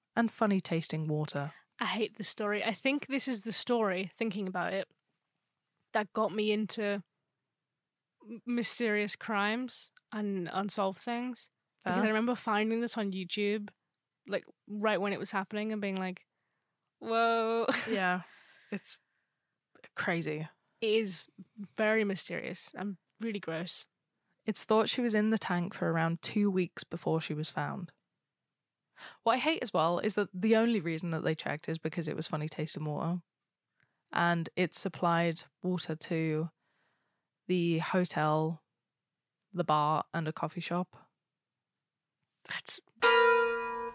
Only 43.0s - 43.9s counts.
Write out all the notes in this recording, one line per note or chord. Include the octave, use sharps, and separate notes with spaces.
A#3 A#4 B4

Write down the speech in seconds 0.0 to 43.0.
and funny tasting water. I hate this story. I think this is the story, thinking about it, that got me into mysterious crimes and unsolved things. Because I remember finding this on YouTube, like right when it was happening, and being like, whoa. Yeah, it's crazy. it is very mysterious and really gross. It's thought she was in the tank for around two weeks before she was found. What I hate as well is that the only reason that they checked is because it was funny tasting water. And it supplied water to the hotel, the bar, and a coffee shop. That's